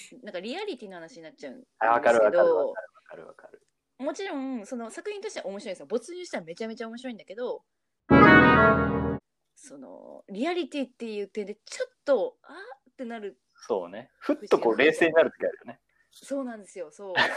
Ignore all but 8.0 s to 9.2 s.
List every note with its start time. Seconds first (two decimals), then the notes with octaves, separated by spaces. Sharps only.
8.10 E1 D#2 C#3 E3 C#4 E4
8.20 G#4
8.25 D#4 F#4
8.40 B3 D#4
8.55 A3 C#4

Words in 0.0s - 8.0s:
う？なんかリアリティの話になっちゃうんですけどあわかるわかるわかるわかる。もちろんその作品としては面白いんですよ没入したらめちゃめちゃ面白いんだけど